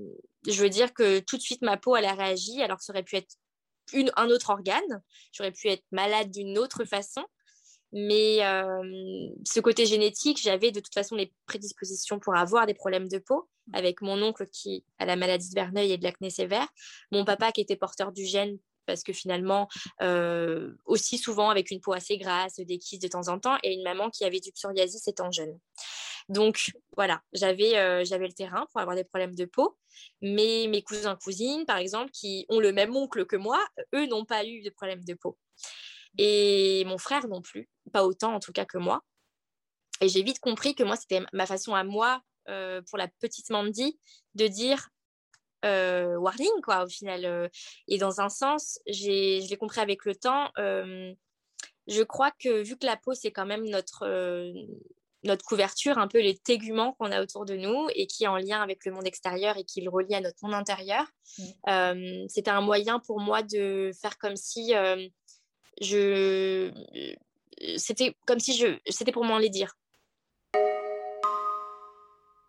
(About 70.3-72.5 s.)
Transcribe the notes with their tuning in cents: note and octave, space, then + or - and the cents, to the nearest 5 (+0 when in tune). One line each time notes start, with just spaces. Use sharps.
G#4 +0 D#5 +0 F#5 +0
C6 +0 D#6 +0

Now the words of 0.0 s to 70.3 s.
je veux dire que tout de suite ma peau elle a réagi alors que ça aurait pu être un autre organe. J'aurais pu être malade d'une autre façon. Mais euh, ce côté génétique, j'avais de toute façon les prédispositions pour avoir des problèmes de peau, avec mon oncle qui a la maladie de Verneuil et de l'acné sévère, mon papa qui était porteur du gène parce que finalement, euh, aussi souvent avec une peau assez grasse, des kystes de temps en temps, et une maman qui avait du psoriasis étant jeune. Donc voilà, j'avais euh, j'avais le terrain pour avoir des problèmes de peau, mais mes cousins cousines, par exemple, qui ont le même oncle que moi, eux n'ont pas eu de problème de peau. Et mon frère non plus, pas autant en tout cas que moi. Et j'ai vite compris que moi, c'était ma façon à moi, euh, pour la petite Mandy, de dire euh, warning, quoi, au final. Et dans un sens, je l'ai compris avec le temps. je crois que vu que la peau, c'est quand même notre, notre couverture, un peu les téguments qu'on a autour de nous et qui est en lien avec le monde extérieur et qui le relie à notre monde intérieur, mmh. c'était un moyen pour moi de faire comme si je c'était comme si je c'était pour m'en les dire